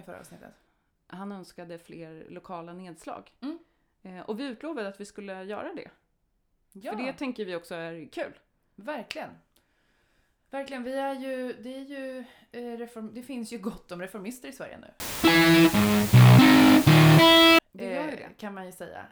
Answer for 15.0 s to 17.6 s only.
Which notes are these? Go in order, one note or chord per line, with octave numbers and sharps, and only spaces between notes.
E4 G#5
G#2
B1
C4 D#4
D#3 F4
E4